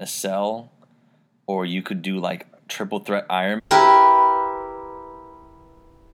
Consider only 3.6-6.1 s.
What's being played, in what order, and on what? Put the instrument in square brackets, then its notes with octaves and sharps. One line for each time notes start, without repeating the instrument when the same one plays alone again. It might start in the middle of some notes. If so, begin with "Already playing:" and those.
[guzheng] E4 G4 A#4 B4